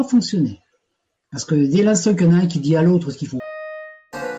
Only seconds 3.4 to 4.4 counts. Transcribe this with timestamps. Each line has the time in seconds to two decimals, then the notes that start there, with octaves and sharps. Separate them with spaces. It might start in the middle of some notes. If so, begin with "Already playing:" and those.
Already playing: D#5
4.13 D3 F3 A#3 C#4 C5
4.22 B4